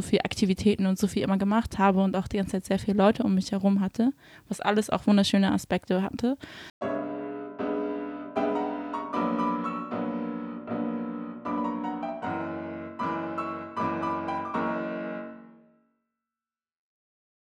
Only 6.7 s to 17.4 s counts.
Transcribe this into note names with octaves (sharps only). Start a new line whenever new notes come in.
C#2 C#3 G3 B3 D4 C#5 E5
C#2 C#3 G3 B3 D4
C#2 C#3 G3 B3 D4 E5 G5
F#5 A#5
A#5 C#6
A#1 A#2 F#3 B3 D4 B5 D6
B5 D6
C#6 E6
A#1 A#2 F#3 B3 D4
A#1 A#2 F#3 B3 D4
A#1 A#2 F#3 B3 D4 B5 D6
B5
A#5 C#6
F#5 A#5
E5 G5
F#1 F#2 E3 F#5 A#5
F#1 F#2 E3 B5 D6
C#6 E6
F#1 F#2 E3 B5 D6
B5 D6
G5 B5
D6
F#1 F#2 E3 A#5 C#6